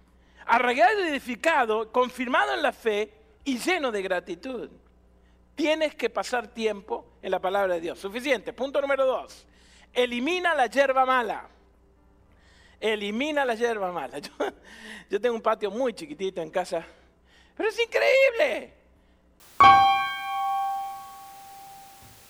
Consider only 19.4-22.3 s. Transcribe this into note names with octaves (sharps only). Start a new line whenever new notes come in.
G5 C#6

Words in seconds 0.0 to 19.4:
Arraigado y edificado, confirmado en la fe y lleno de gratitud. Tienes que pasar tiempo en la palabra de Dios. Suficiente. Punto número dos. Elimina la hierba mala. Elimina la hierba mala. Yo, yo tengo un patio muy chiquitito en casa. Pero es increíble.